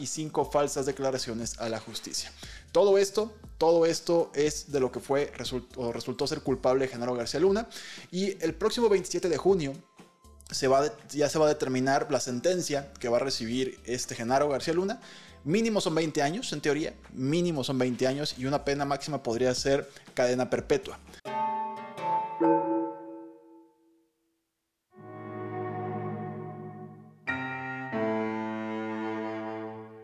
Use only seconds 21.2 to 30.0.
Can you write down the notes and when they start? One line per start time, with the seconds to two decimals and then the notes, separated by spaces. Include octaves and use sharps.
21.25 A3 G4 G#4 D#5
21.76 G3 A#3
21.97 E3 F#3 A3 G4 A4 C5
22.40 E4 A#4 C#5 A5
24.96 A2 D#3 G#3 F#4
27.27 C3 F6 A#6 D7
27.92 A2 A3